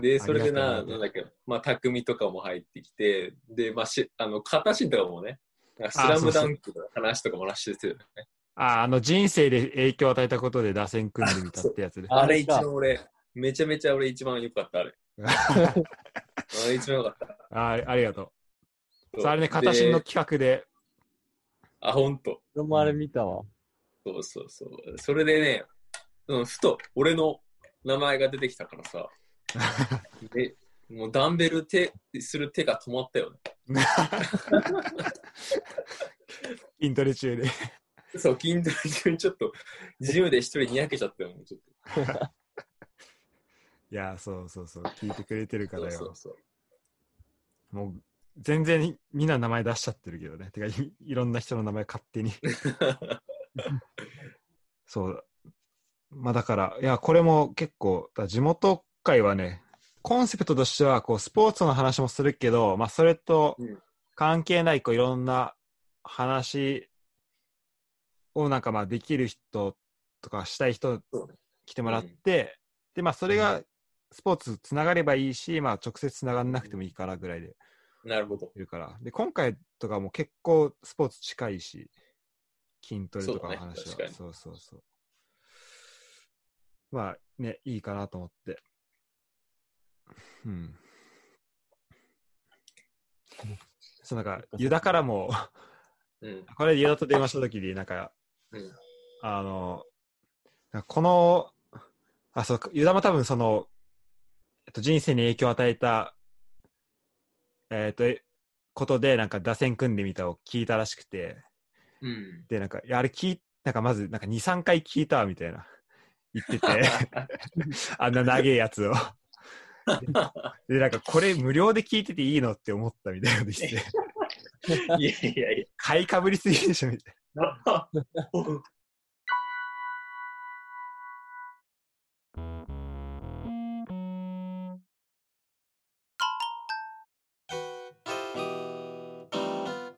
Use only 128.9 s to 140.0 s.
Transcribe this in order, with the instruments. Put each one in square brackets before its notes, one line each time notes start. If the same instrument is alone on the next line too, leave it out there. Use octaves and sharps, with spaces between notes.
[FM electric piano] B5 C#6 F#6 B6
[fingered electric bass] E2
C#2
E1
A#3
F#3
[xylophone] A5 B5 C6 F6
A#5 G7
A5 G6
[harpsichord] F#4 B4 F#5 G5
E4 F4 G4 A4 C5 D#5
B2 E3 G4 D#6
E3 F3 G3 A3 C4 D#4
B3 F4